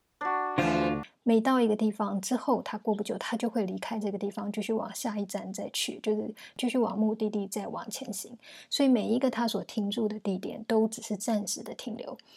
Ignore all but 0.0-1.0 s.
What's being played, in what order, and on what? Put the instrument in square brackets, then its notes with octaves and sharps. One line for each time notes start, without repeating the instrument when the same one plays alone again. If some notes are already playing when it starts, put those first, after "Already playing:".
[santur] D4 F#4
[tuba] D2 [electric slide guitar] D3 F4 [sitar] E3 F3 C5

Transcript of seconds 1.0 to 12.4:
每到一个地方之后，他过不久，他就会离开这个地方，继续往下一站再去，就是继续往目的地再往前行。所以每一个他所停住的地点，都只是暂时的停留。